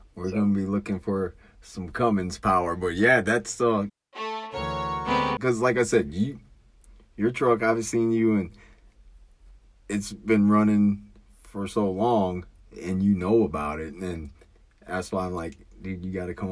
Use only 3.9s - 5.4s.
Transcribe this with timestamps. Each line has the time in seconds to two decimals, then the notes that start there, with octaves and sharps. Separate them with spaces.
4.15 A3
4.53 D2 E3 F#4 A#4 C#5 C#6
5.06 D2 D3 G#3 B3 C4 G4